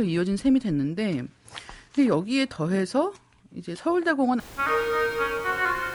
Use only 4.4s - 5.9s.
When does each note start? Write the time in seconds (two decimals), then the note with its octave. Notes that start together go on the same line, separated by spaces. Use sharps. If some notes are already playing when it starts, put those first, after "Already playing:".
4.58 C#4
4.66 D#4 A#4
4.92 D#4
5.19 C#4
5.45 F#4 C5
5.56 F#4
5.66 F4